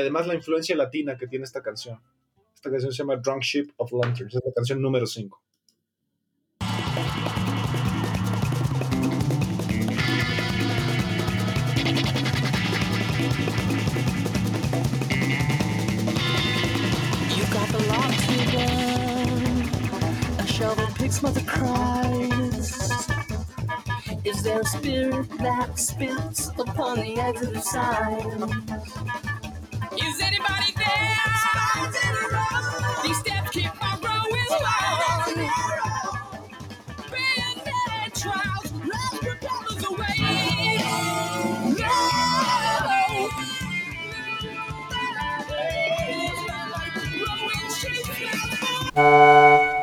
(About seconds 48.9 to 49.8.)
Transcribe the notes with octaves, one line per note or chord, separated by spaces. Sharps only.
D3 F#5